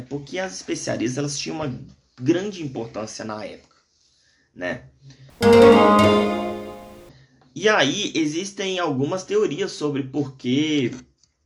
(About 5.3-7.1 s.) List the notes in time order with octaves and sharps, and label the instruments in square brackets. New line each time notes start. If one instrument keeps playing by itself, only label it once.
[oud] G#3 [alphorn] A#3
[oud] C4
C#4
[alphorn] G#3 [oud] D#4
[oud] D#4
F4